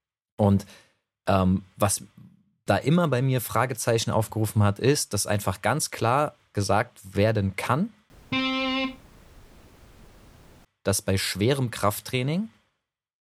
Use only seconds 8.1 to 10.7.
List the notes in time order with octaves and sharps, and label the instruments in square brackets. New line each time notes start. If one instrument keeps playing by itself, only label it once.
[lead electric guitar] C4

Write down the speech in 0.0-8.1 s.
Und ähm, was da immer bei mir Fragezeichen aufgerufen hat, ist, dass einfach ganz klar gesagt werden kann,